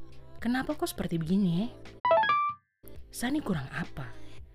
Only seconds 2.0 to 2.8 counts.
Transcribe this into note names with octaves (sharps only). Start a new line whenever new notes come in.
B5
E5
A5
G#6
D6